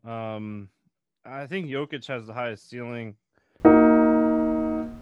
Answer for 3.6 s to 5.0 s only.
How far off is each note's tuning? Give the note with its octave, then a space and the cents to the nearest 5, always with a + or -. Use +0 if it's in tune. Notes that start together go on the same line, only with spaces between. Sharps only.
A#3 +0 D#4 +20 F#4 +0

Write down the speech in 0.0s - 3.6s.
Um, I think Jokic has the highest ceiling